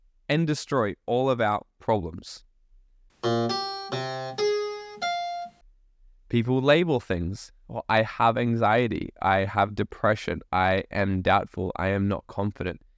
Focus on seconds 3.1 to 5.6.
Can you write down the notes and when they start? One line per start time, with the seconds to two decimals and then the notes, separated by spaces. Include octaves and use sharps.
3.24 A#2
3.50 G4
3.92 C3
4.38 G#4
5.02 F5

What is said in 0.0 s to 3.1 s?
and destroy all of our problems.